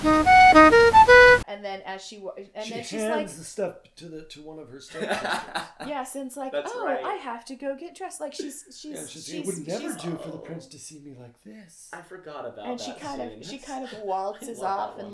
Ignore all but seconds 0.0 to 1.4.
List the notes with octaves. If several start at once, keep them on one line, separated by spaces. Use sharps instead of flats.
D#4
F#5
D#4
A#4
A5
B4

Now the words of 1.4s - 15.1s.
and then as she wa- and she then hands she's like, the stuff to the to one of her stepsisters. yes, and it's like, That's oh, right. I have to go get dressed. Like she's she's yeah, she's, she's, it would never she's- do for the Oh. prince to see me like this. I forgot about and that she kind scene. of she kind of waltzes off that in